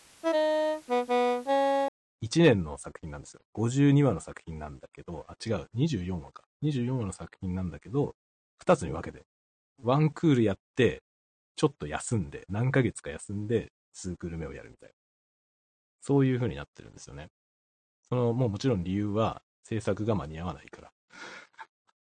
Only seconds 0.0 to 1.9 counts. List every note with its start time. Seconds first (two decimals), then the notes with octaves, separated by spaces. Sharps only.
0.24 E4
0.33 D#4
0.90 B3
1.10 B3
1.48 C#4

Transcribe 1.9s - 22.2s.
1年の作品なんですよ。52話の作品なんだけど、あ、違う、24話か。24話の作品なんだけど、二つに分けて。ワンクールやって、ちょっと休んで、何ヶ月か休んで、数クール目をやるみたいな。そういう風になってるんですよね。その、もうもちろん理由は、制作が間に合わないから。